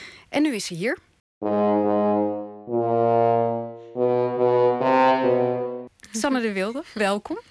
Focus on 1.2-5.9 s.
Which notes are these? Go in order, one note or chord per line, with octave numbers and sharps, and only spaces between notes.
G#2
G#2
A#2
B2
B2
C3
B2